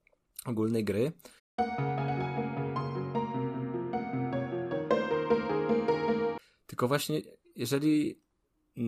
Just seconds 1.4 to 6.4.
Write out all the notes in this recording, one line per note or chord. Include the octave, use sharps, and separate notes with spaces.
A#3 F#5
C#3
C#3 G#5
F#5
F#3 G#5
A#3
C#3
C#3 C6
F#3
A#3 A#5
C3
C3
F3
A#3 F#5
C3
C3 C#5
F3
D#3 C#5
A#3 C5
D#3 A#4
A#3 A#4
D#3 G#4
A#3
D#3 A#4
A#3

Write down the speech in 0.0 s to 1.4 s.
ogólnej gry.